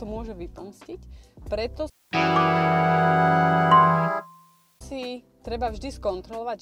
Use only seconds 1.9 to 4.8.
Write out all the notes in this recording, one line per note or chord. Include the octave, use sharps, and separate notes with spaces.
F#2 E3 G3 E4 G#4 F#5
D6
C6